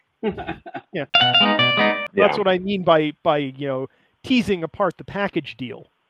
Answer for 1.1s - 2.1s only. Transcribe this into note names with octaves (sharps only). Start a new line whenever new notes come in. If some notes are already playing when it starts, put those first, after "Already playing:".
F5
B2 F#5
F5
G#3 B3 D#4
B2 D5
G#3 B3 D#4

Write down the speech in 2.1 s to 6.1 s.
that's what I mean by by you know teasing apart the package deal,